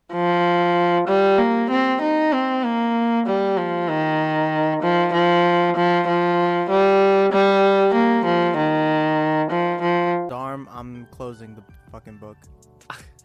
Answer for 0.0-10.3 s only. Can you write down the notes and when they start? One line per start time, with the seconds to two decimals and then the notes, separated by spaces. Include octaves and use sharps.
0.13 F3
1.07 G3
1.38 A#3
1.70 C4
2.01 D#4
2.32 C4
2.63 A#3
3.27 G3
3.57 F3
3.89 D#3
4.82 F3
5.13 F3
5.76 F3
6.08 F3
6.70 G3
7.32 G3
7.94 A#3
8.25 F3
8.57 D#3
9.51 F3
9.81 F3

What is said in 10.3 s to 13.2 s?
arm, I'm closing the fucking book.